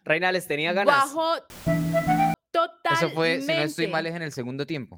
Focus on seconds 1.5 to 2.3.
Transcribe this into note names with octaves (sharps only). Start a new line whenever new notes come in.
E3 B3 D4 E5
E5
E3 A3 D4 F#5
G5